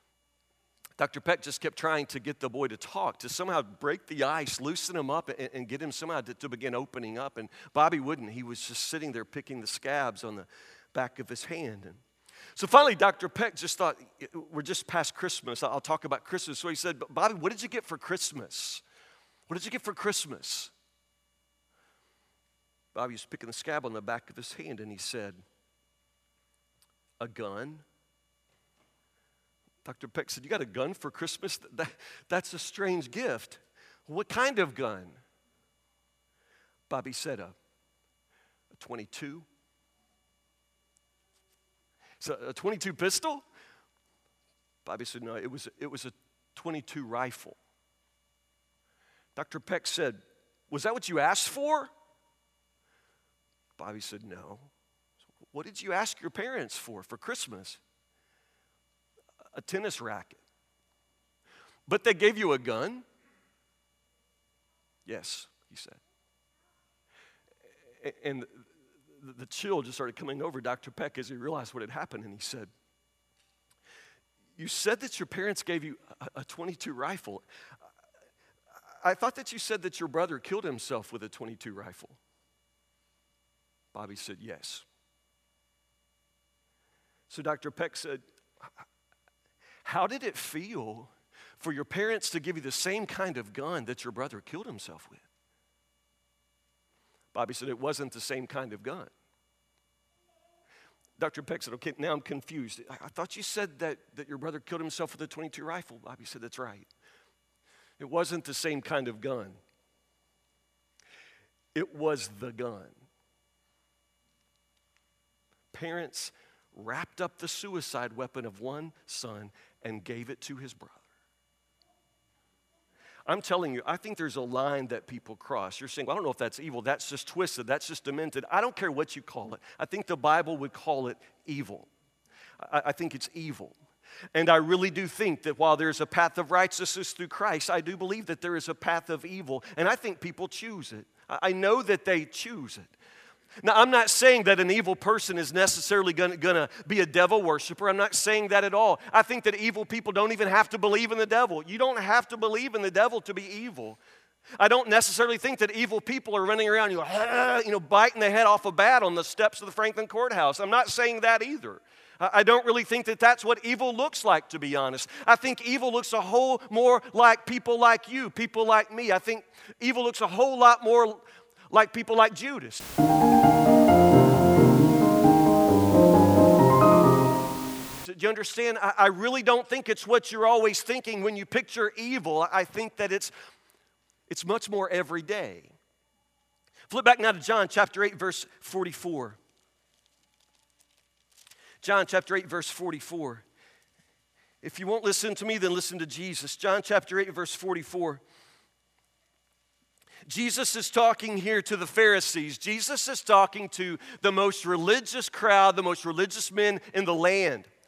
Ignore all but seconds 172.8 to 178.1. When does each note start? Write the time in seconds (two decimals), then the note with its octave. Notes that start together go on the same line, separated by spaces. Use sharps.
172.98 D#3 F5
173.09 G5
173.21 A#3 D4 G#5
173.32 G5
173.43 D#3 F5
173.66 A#3 D4 D#5
173.88 F2 F5
174.11 C3 D#3 A#3
174.34 F2
174.56 C3 D#3 A#3
174.78 D#3
175.01 G#3 D#4
175.24 D#3 G5
175.46 G#3 D#4
175.68 G2
175.91 F3 C4 D#4
176.13 G2 G#5
176.36 F3 C4 D#4
176.59 C3 A#5
176.70 C6
176.81 F3 G#3 D#4 D#6
176.92 D6
177.04 C3 A#5